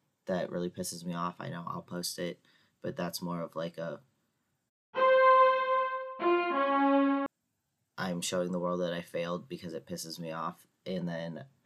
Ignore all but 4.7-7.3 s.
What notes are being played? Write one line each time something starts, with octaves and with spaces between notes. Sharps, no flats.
C5
F4
C#4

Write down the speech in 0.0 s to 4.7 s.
that really pisses me off, I know I'll post it, but that's more of like a